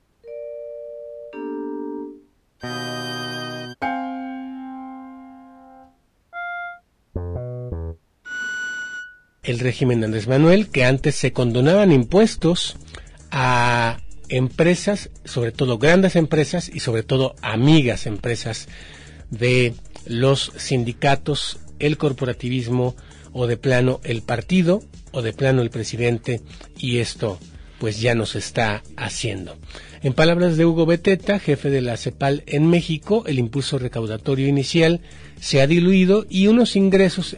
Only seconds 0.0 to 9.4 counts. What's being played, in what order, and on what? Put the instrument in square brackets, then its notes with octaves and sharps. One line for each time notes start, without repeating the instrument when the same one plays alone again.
[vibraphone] A#4 D5
A#3 B3 D4 G4 A4 A#5
[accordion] D#2 D#5 [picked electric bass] B2 [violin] G6
[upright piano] C4 F5 G5 G#5 G6 C#7
[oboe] F5
[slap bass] F2
B2
E2
[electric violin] F#6